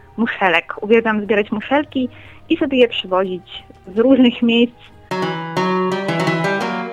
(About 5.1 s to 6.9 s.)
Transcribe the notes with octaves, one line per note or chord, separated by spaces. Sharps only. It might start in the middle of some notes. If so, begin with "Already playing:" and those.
F#3
E3
F#3
G3
E3
F#3
E3
G3
F#3 A#3